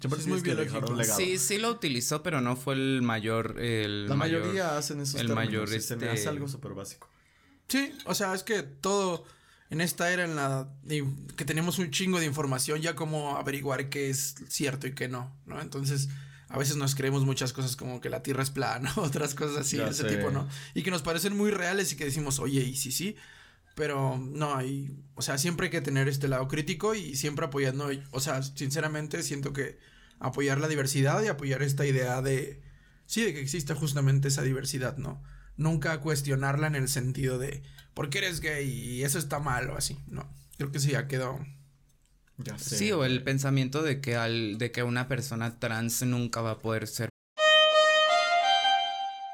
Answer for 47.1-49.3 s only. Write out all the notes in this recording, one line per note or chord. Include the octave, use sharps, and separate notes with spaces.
D#5
D#5
F5
G5